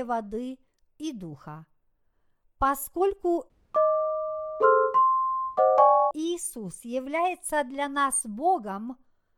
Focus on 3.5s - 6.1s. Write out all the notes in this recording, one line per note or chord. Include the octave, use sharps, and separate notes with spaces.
D#5 D6
G#4 A4 C5 C6 E6 F6
C6
C5 D#5 F#5 D6
D5 G5 G#5 C#6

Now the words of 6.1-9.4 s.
Иисус является для нас Богом,